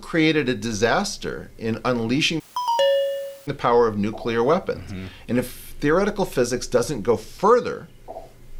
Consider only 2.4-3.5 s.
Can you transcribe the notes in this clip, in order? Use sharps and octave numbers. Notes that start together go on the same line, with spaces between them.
B5
A#5
C#5